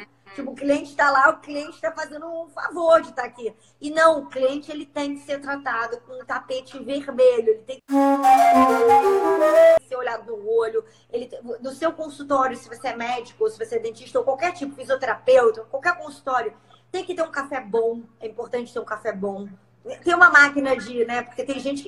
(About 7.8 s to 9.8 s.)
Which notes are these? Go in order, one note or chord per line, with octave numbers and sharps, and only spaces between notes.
C#4
G5
F5
C4
A#4
G#5
G4
E4
D#5
E5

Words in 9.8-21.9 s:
que ser olhado no olho. Ele, no seu consultório, se você é médico, ou se você é dentista, ou qualquer tipo, fisioterapeuta, qualquer consultório, tem que ter um café bom. É importante ter um café bom tem uma máquina de, né? Porque tem gente.